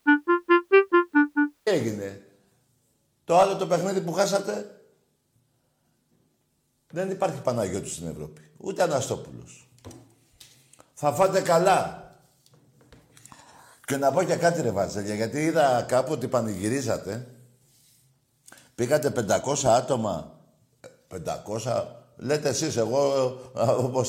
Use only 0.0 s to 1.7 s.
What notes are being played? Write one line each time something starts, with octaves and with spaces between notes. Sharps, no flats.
D4
F4
F4
G4
F4
D4
D4